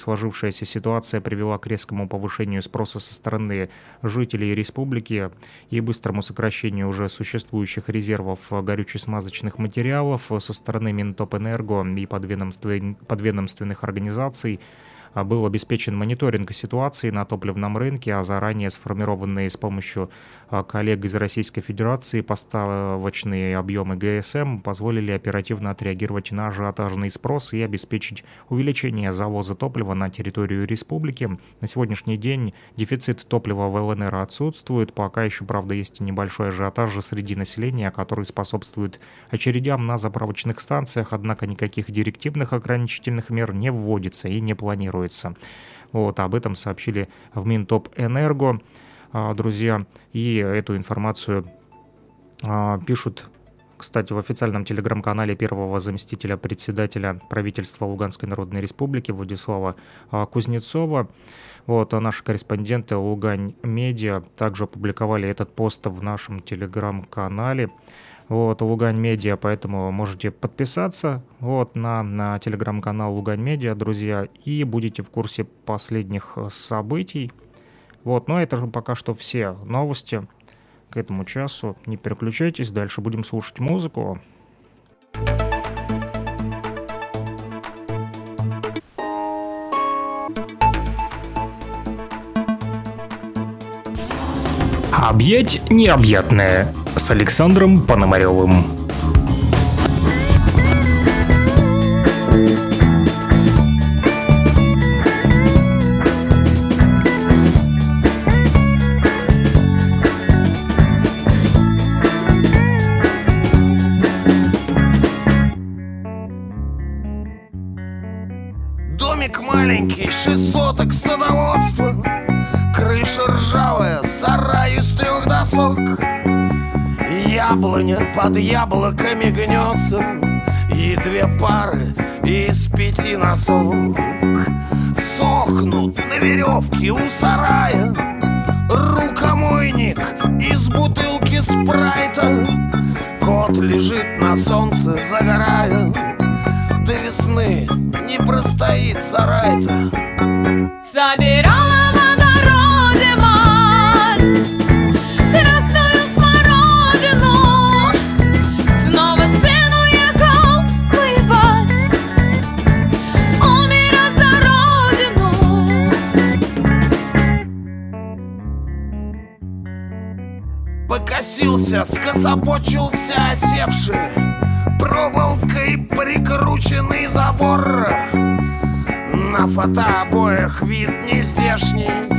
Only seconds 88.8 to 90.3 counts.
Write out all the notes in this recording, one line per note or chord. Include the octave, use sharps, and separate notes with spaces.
G#3 D#4 A#5
G#3 C#4 C#6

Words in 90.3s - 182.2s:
Объять необъятное с Александром Пономаревым. Шесть соток садоводства. Крыша ржавая, сарай из трех досок. Яблоня под яблоками гнется И две пары из пяти носок. Сохнут на веревке у сарая. Рукомойник из бутылки спрайта. Кот лежит на солнце, загорая До весны. Не простоит сарай-то. Собирала в огороде мать Покосился, скособочился осевший. Проволокой прикрученный забор. На фотообоях вид нездешний